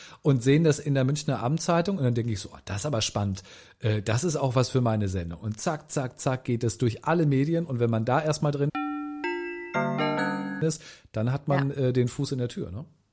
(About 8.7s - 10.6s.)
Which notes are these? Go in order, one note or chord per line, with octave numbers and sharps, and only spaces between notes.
D4
F4 B6 E7
D3 G3 A#3 F6 C7
D4 A#4 D#5 A5
G3 C#4 F#6 G#6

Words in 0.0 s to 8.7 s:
und sehen das in der Münchner Abendzeitung und dann denke ich so, oh, das ist aber spannend. Äh, Das ist auch was für meine Sendung. Und zack, zack, zack geht es durch alle Medien und wenn man da erstmal drin